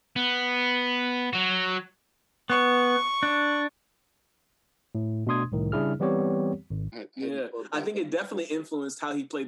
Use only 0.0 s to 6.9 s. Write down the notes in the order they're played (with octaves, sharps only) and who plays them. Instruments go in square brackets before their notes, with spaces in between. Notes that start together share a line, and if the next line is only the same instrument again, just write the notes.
[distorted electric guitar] B3
F#3 F#4
[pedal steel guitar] B3 [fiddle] C#6
[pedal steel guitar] D4
[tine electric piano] A2
B2 A3 D4 C6 D#6 G#6
C2 A2 D#3
C#3 G3 D4 E4 G#4 F6
E3 G3 B3 C4 G4 C#5
G#1